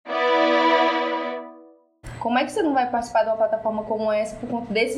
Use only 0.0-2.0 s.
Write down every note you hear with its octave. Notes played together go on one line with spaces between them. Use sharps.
B3 E4 B4 D5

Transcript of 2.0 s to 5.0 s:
Como é que você não vai participar de uma plataforma como essa por conta desse